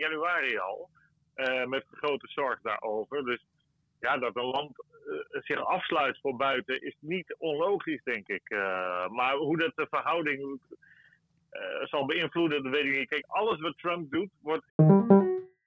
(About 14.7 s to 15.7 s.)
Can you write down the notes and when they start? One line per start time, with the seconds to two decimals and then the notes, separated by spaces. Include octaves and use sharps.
14.79 D#3
14.89 G3
15.00 A#3
15.10 G3
15.20 F#4